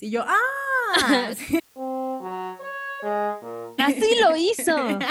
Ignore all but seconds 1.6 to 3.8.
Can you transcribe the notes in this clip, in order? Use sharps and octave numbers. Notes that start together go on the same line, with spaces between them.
C4
F#3
C#5
G#3
A#2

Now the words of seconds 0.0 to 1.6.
Y yo, ¡ah! Sí.